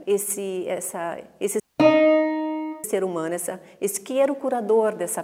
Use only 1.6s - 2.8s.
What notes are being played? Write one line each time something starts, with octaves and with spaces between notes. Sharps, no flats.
D#4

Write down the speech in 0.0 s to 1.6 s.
esse, essa, esse